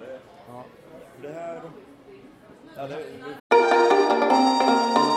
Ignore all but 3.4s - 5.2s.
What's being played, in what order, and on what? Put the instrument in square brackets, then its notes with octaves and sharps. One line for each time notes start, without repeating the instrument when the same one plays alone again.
[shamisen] F4 A#4 [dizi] A#5
[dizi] G5
[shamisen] F4 A#4 [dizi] A#5
[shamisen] D4 G4
A#3 D4
D4
[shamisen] C4 [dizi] A#5
[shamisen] C4
A#3
D3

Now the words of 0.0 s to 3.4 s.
Det, Ja. det här... Ja, det, vi